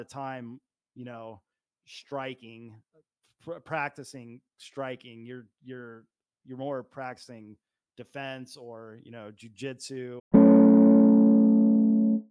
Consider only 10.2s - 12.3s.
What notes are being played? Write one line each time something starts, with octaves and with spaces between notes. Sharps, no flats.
F#3 A3 C#4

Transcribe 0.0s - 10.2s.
of time you know striking pr- practicing striking. You're you're you're more practicing defense or you know jujitsu